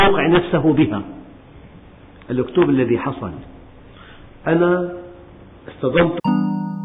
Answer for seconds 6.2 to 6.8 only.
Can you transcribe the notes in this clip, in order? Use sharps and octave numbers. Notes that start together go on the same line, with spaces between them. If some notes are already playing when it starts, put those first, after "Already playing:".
E3 G3 B3 D4 A#5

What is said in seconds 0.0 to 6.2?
يوقع نفسه بها. اكتب الذي حصل. أنا اصطدمت